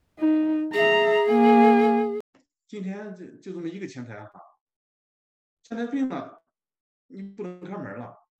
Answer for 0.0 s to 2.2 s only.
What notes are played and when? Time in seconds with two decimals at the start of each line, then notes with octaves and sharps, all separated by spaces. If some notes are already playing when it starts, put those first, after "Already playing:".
0.20 D#4
0.74 G#4 E5 A#5
1.29 A#3 G#5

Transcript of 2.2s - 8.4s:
今天就就这么一个前台哈，前台病了，你不能开门了，